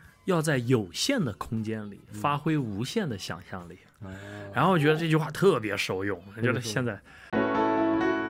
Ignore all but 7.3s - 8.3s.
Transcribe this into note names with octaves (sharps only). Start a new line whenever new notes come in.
A2 A3 C#4 F#4 B4
E4 A4
E4
E4
F#4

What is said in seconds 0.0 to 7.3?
要在有限的空间里发挥无限的想象力。哦然后我觉得这句话特别受用，我觉得现在